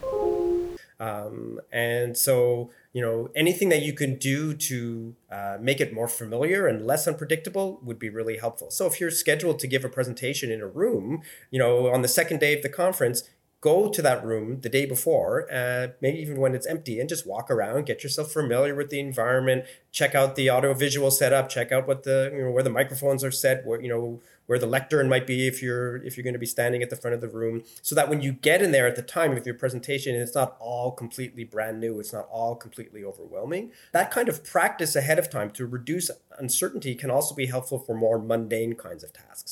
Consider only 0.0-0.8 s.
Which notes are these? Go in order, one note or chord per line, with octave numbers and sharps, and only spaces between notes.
C5
G#4
F4